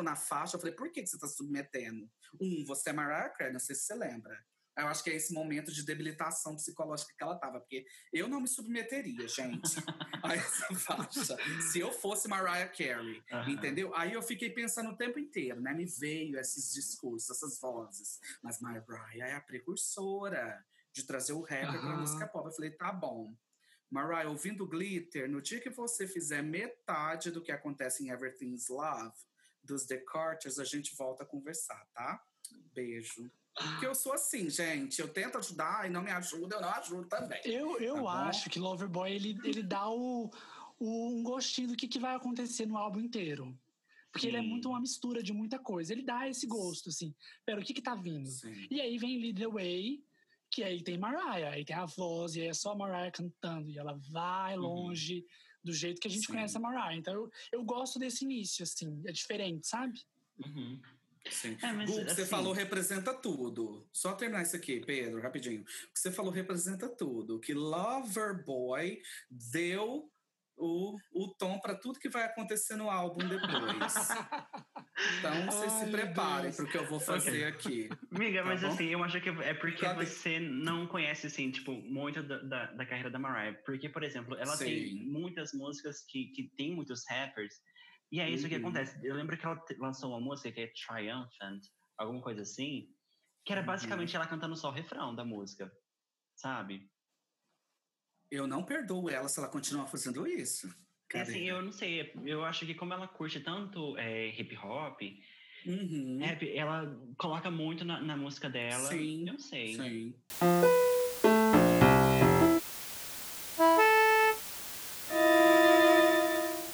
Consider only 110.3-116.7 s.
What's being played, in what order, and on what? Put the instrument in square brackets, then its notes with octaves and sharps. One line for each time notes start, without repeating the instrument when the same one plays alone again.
[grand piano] F3
B4
A3
A#1
C2
F1
E4
[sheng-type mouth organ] E4
A4
[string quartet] E4 F4 D#5 F5 A6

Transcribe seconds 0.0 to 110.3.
na faixa. Eu falei, por que, que você tá submetendo? Um, você é Mariah Carey, não sei se você lembra. Eu acho que é esse momento de debilitação psicológica que ela tava, porque eu não me submeteria, gente, a essa faixa. Se eu fosse Mariah Carey, Aham. entendeu? Aí eu fiquei pensando o tempo inteiro, né? Me veio esses discursos, essas vozes. Mas Mariah é a precursora de trazer o rapper pra Aham. música pop. Eu falei, tá bom. Mariah, ouvindo Glitter, no dia que você fizer metade do que acontece em Everything's Love, dos The Carters, a gente volta a conversar, tá? Beijo. Porque eu sou assim, gente. Eu tento ajudar e não me ajuda, eu não ajudo também. Eu, eu Tá acho que Loverboy ele, ele dá o, o- um gostinho do que, que vai acontecer no álbum inteiro. Porque ele é muito uma mistura de muita coisa. Ele dá esse gosto, assim. Pera, o que que tá vindo? Sim. E aí vem Lead the Way, que aí tem Mariah, aí tem a voz, e aí é só a Mariah cantando. E ela vai longe do jeito que a gente Sim. conhece a Mariah. Então eu, eu gosto desse início, assim. É diferente, sabe? Uhum. Sim. É, mas, o que você assim- falou representa tudo. Só terminar isso aqui, Pedro, rapidinho. O que você falou representa tudo. Que Loverboy deu o, o tom para tudo que vai acontecer no álbum depois. Então, vocês Ai, se preparem para o que eu vou fazer aqui. Amiga, Tá mas bom? assim, eu acho que é porque Sabe- você não conhece, assim, tipo, muito da, da, da carreira da Mariah. Porque, por exemplo, ela Sim. tem muitas músicas que, que tem muitos rappers. E é isso que Uhum. acontece. Eu lembro que ela lançou uma música que é Triumphant, alguma coisa assim, que era Uhum. basicamente ela cantando só o refrão da música, sabe? Eu não perdoo ela se ela continuar fazendo isso. E, assim, eu não sei, eu acho que como ela curte tanto é, hip hop, Uhum. rap, ela coloca muito na, na música dela. Sim, Eu não sei. Sim.